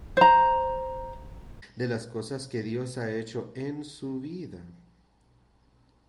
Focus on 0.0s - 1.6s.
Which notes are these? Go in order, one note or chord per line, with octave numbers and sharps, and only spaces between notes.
C5 A#5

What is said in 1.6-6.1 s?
de las cosas que Dios ha hecho en su vida.